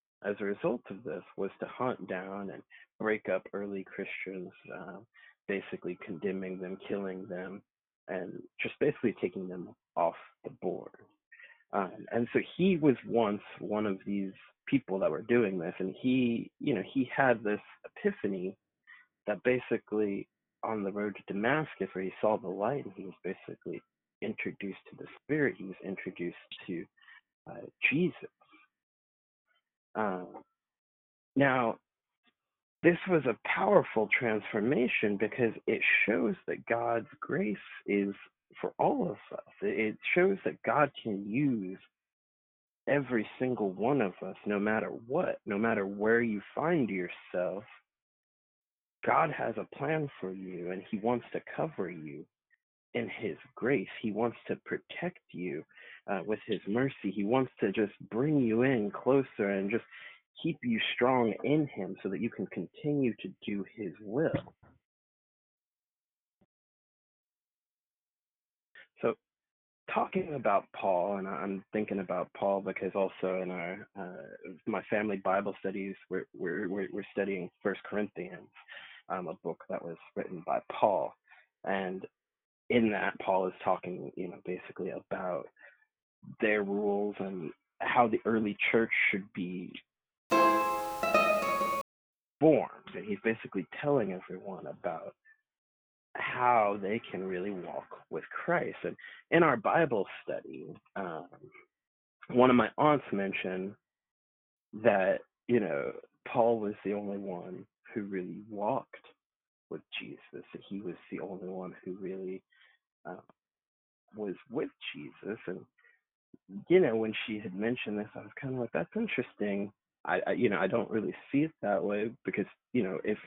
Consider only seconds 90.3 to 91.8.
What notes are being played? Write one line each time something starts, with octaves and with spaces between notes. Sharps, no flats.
E4 G#4 C5
E5
D#5
C#5
C#5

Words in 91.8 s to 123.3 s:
formed. And he's basically telling everyone about how they can really walk with Christ. And in our Bible study, um, one of my aunts mentioned that, you know, Paul was the only one who really walked with Jesus, that he was the only one who really uh, was with Jesus. And, you know, when she had mentioned this, I was kind of like, that's interesting I, I, you know I don't really see it that way because you know if